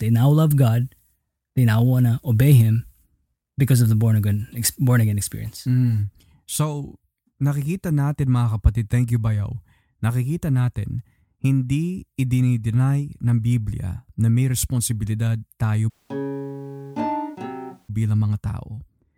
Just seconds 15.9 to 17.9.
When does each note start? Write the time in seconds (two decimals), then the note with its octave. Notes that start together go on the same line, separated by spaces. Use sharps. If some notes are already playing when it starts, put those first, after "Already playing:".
16.10 C#3
16.96 D4 D#4 D#5 G5 A5
17.37 C3 F#3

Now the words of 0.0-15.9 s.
they now love God, they now want to obey Him because of the born again, born again experience. Mm. So, nakikita natin mga kapatid, thank you Bayaw, nakikita natin, hindi idinideny ng Biblia na may responsibilidad tayo